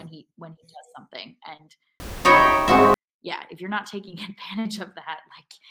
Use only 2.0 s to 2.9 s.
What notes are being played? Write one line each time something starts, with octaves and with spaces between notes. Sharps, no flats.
D#4 E4 C#5 E5 G5
G#3 C4 F#4 E5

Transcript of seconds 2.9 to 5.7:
yeah, if you're not taking advantage of that, like